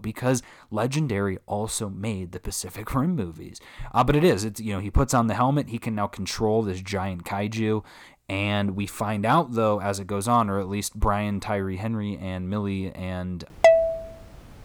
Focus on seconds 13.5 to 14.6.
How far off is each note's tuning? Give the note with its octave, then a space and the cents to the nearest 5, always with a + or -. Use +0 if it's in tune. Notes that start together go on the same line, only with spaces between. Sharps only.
E5 -10